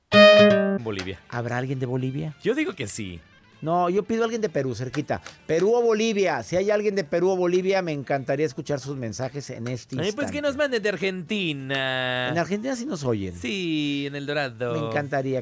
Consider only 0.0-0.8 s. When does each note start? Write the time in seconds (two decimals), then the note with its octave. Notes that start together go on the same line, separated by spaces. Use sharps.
0.13 G#3 D#5
0.39 G#3
0.50 G3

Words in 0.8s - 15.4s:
en Bolivia. ¿Habrá alguien de Bolivia? Yo digo que sí. No, yo pido a alguien de Perú, cerquita. Perú o Bolivia. Si hay alguien de Perú o Bolivia, me encantaría escuchar sus mensajes en este Ay, instante. pues que nos manden de Argentina. En Argentina sí nos oyen. Sí, en El Dorado. Me encantaría